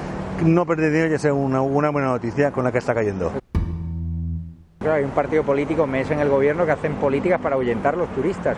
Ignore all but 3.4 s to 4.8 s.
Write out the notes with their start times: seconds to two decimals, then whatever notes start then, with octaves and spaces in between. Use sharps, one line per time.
3.55 E2